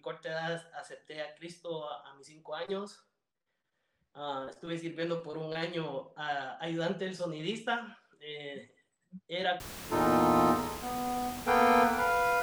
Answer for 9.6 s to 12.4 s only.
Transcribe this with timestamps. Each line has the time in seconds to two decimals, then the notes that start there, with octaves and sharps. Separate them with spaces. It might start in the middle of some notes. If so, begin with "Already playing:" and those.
9.91 E2 A#2 D#4 F4 A4
10.82 B3
11.47 A#3 B3 A4 B4 F5 G5
11.98 B4 F5